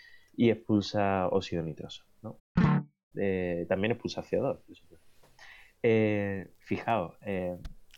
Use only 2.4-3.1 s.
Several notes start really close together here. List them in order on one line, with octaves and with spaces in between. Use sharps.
F3 A3 D3 F#3